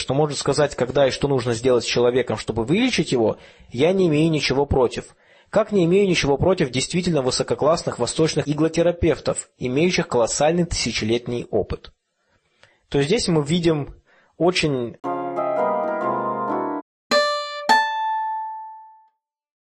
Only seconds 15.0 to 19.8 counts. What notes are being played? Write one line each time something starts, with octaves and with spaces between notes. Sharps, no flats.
C#3 F3 F5
G#4 D#5 E5 G5
G3 A#3 B3 F5
E4 A#4
C3 G#3 F4
D4 E4 F#4
D5
A5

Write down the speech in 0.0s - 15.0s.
что может сказать, когда и что нужно сделать с человеком, чтобы вылечить его, я не имею ничего против. Как не имею ничего против действительно высококлассных восточных иглотерапевтов, имеющих колоссальный тысячелетний опыт. То здесь мы видим очень,